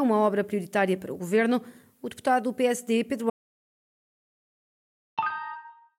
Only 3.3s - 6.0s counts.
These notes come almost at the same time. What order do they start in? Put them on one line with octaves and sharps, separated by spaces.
A5 D#6 G6 A#5